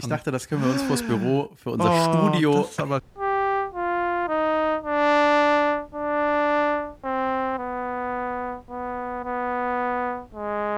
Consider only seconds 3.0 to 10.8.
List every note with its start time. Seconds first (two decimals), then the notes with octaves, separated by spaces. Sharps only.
3.18 G4
3.74 F4
4.28 D#4
4.84 D4
5.95 D4
7.05 C4
7.59 B3
8.70 B3
9.24 B3
10.35 G#3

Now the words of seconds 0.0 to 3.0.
Ich dachte, das können wir uns fürs Büro, für unser oh, Studio Das ist aber